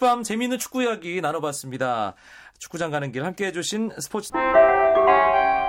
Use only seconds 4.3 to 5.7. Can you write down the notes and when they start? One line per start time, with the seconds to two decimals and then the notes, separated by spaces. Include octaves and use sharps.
4.34 C4 E4
4.54 G4 C#5 E5
4.68 F#5
4.95 G4 D6
5.07 C#4 F#5 C6
5.32 G5